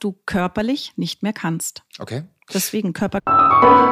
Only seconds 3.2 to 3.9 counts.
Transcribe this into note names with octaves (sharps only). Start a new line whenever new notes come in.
E6
D#6
C#6
B3 B5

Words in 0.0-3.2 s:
du körperlich nicht mehr kannst. Okay. Deswegen Körper,